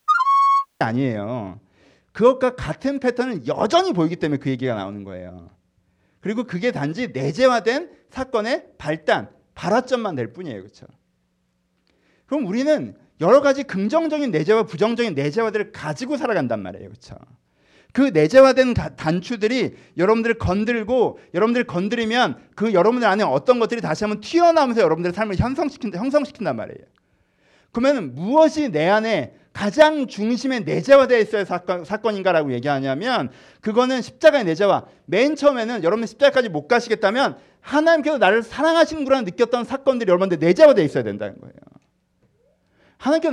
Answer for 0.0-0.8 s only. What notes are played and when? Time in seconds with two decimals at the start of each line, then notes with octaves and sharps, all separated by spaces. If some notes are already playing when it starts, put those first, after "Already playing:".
0.08 D#6
0.13 F6
0.19 C6
0.24 C#6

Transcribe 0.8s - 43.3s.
아니에요. 그것과 같은 패턴은 여전히 보이기 때문에 그 얘기가 나오는 거예요. 그리고 그게 단지 내재화된 사건의 발단, 발화점만 될 뿐이에요. 그렇죠? 그럼 우리는 여러 가지 긍정적인 내재와 부정적인 내재화들을 가지고 살아간단 말이에요. 그렇죠? 그 내재화된 단추들이 여러분들을 건들고 여러분들 건드리면 그 여러분들 안에 어떤 것들이 다시 한번 튀어나오면서 여러분들의 삶을 형성시킨다, 형성시킨단 말이에요. 그러면 무엇이 내 안에 가장 중심에 내재화되어 있어야 사건, 사건인가라고 얘기하냐면 그거는 십자가의 내재화. 맨 처음에는 여러분 십자가까지 못 가시겠다면 하나님께서 나를 사랑하시는구나 느꼈던 사건들이 여러분들 내재화되어 있어야 된다는 거예요. 하나님께서